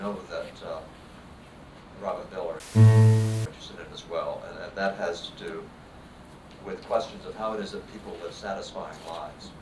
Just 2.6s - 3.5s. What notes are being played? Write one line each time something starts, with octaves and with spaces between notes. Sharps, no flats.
A2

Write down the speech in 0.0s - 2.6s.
know that uh, Rob and Bill are